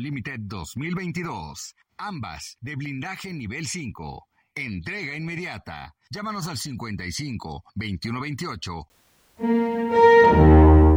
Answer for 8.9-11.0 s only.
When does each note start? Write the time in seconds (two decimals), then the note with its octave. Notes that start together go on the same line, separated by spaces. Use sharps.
9.40 A#3
9.90 A#4
10.30 D#2